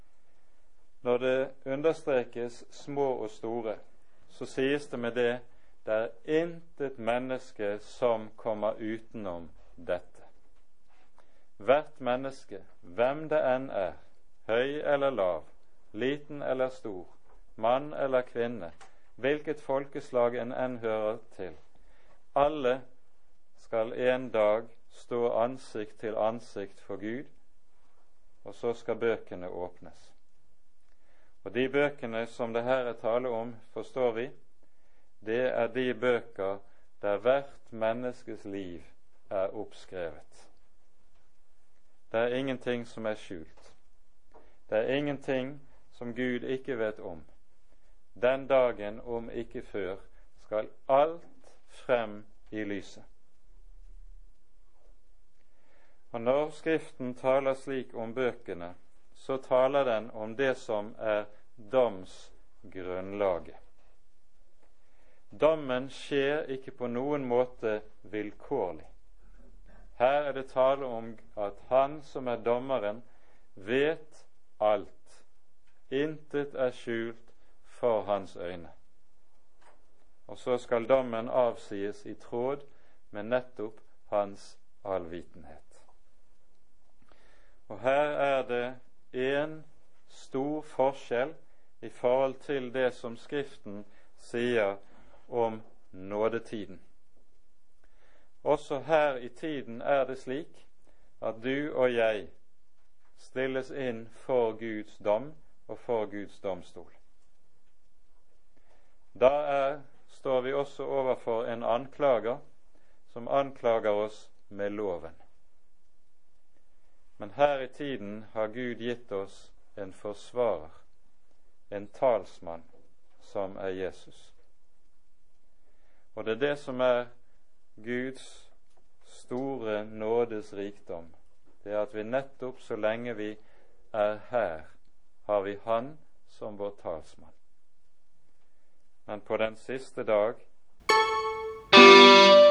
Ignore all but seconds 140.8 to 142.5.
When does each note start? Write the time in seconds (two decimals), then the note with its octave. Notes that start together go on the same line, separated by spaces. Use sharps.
140.89 A4 C#6
141.73 G3 B3 F4 G4 D5